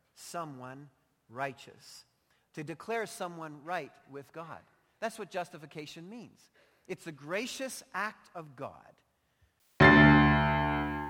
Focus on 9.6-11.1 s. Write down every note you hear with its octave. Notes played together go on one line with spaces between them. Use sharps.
D2 A6 C7